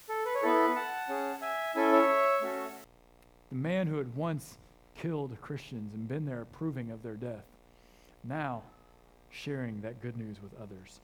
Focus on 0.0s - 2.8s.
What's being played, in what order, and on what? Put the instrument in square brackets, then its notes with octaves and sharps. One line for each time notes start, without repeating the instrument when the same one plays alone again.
[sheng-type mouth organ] A4
B4
C#5
B3 E4 A4 B4
F#5 A5
C#4 G#4
E5 G#5
C#4 E4 A4 E5 G#5
C#5 E5
A3 C#4 F#4 A4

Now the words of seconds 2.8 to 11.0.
The man who had once killed Christians and been there approving of their death now sharing that good news with others.